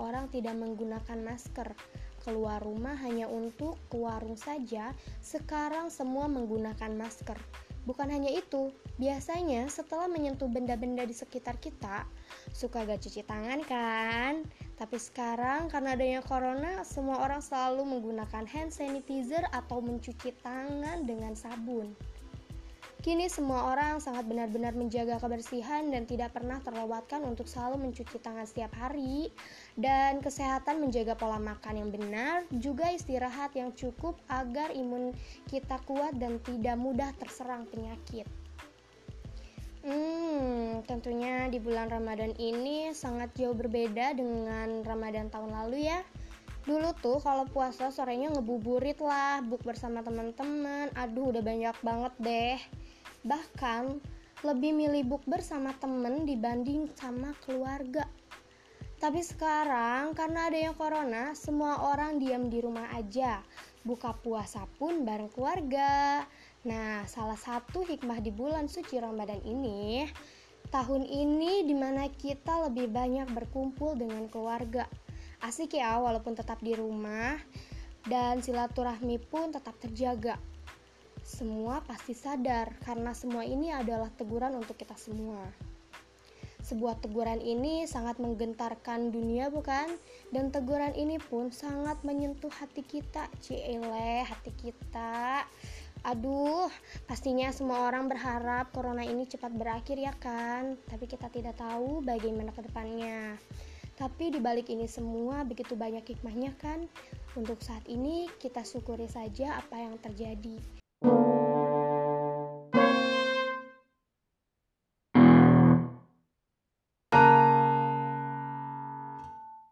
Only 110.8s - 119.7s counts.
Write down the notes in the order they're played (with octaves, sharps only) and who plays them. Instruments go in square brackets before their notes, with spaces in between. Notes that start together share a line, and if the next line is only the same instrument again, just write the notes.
[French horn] D3 [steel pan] A#3 B3
[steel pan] A#3 C4 C#5 [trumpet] C5
[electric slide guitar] E2 B2
[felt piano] C#3 F#6 D#7 [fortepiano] A#3 A#5 [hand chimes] A5